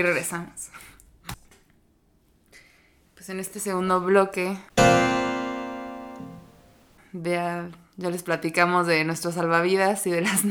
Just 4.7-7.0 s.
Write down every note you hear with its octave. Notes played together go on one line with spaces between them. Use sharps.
A#3 C4 F4 B4 C5 D5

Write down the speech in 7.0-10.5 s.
ya, ya les platicamos de nuestros salvavidas y de las